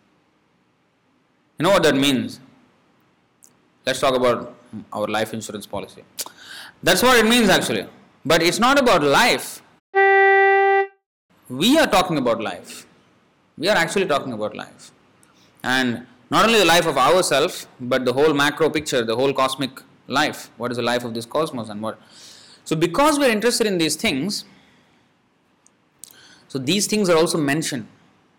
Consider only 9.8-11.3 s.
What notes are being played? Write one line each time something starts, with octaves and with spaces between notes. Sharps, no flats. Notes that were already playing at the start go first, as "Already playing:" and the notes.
G4